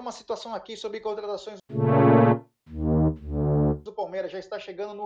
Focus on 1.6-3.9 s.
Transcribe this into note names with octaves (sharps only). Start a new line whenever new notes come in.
A#2 C#3 A3
D#2
D2